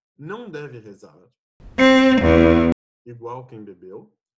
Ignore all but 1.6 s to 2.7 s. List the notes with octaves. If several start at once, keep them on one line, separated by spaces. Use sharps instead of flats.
C4
E2